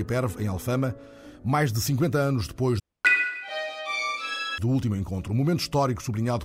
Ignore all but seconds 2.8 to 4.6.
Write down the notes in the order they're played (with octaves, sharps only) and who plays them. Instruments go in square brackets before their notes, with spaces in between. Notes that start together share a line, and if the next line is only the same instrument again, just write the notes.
[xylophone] F#6 B6 D#7
[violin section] D#5 G5
D6 C#7
E6 G#6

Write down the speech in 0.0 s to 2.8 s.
Perve, em Alfama, mais de 50 anos depois